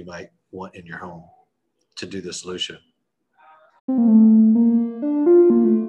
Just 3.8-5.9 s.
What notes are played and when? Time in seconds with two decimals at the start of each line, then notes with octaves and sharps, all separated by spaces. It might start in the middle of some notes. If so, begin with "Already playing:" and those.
3.88 C4
3.98 A#3
4.08 A3
4.55 A#3
5.02 D4
5.26 F4
5.50 A#3
5.65 A3